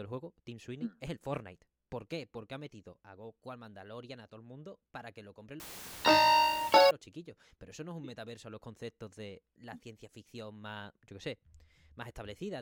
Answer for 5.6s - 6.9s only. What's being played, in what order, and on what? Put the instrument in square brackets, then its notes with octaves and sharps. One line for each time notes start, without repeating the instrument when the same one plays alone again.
[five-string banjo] D4 D#4 [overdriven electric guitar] A5 A#5
[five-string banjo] A4 F#5 [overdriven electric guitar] C#5